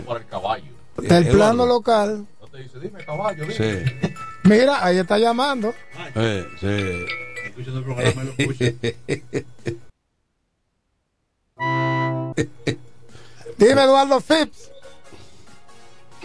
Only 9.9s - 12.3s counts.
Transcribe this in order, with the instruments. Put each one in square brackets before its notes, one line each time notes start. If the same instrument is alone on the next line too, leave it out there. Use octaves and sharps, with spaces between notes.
[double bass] C3 E4 [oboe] B5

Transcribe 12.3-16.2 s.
Dime Eduardo Phipps.